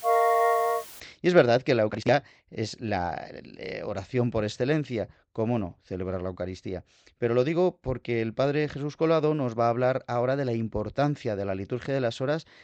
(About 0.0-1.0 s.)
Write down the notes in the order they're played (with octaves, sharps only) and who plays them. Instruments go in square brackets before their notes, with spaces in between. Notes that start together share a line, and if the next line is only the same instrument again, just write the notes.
[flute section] A#4 D#5 F5 C#6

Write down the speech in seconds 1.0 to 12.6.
Y es verdad que la Eucaristía es la oración por excelencia, cómo no, celebrar la Eucaristía. Pero lo digo porque el Padre Jesús Colado nos va a hablar ahora de la importancia de la liturgia de las horas,